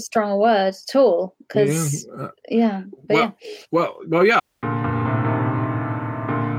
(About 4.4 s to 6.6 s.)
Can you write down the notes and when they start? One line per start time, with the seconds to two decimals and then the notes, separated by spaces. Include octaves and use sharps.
4.63 A#2 D3
4.84 G2 A#2
5.00 A#2
5.05 A2 C3
5.24 C3 D#3
6.28 A#2 D3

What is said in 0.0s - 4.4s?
strong a word at all because Yeah, uh, yeah, well, well, well, yeah.